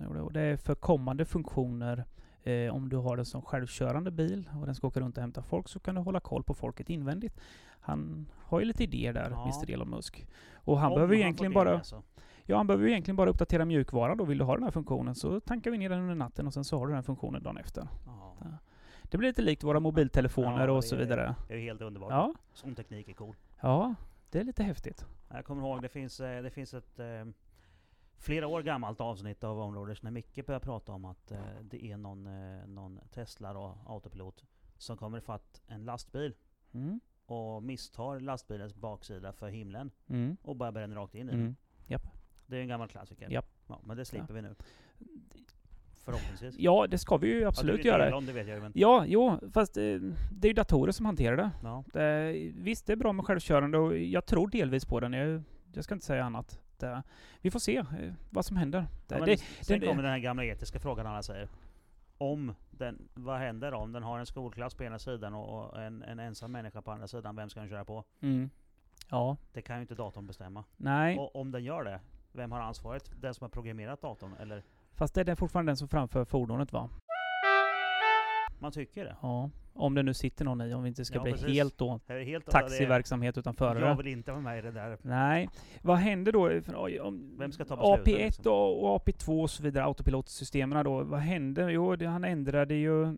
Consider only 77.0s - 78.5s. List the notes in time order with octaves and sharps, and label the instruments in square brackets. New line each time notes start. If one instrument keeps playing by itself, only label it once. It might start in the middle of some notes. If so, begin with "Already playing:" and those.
[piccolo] E5
F#5
[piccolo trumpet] G4 [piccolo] E5
[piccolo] F#5
[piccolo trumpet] A4 [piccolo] A5
[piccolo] A5